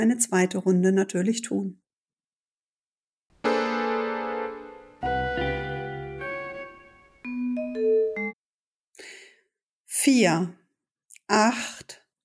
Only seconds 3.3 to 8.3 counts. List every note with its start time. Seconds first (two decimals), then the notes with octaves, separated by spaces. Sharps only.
3.44 A#3 D4 G#4 A4 B4 C5
5.03 C2 B4 F#5
5.37 C#2 F4 G4
6.21 C#5 G5
7.25 B3
7.57 D#5
7.75 A4
8.16 G#3